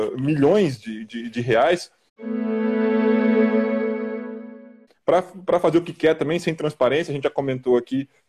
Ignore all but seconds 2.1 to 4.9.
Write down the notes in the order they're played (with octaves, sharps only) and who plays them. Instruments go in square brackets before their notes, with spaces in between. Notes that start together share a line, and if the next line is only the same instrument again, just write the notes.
[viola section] A3 B3 C#5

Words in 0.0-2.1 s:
milhões de, de, de reais,